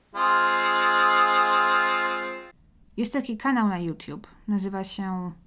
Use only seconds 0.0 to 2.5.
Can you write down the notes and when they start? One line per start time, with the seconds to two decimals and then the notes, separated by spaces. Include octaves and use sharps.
0.15 G#3 C4 F4